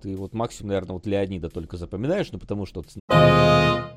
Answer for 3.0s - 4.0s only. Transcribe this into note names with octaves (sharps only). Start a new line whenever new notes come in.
D#1 B2 G#3 F4 C5 D#5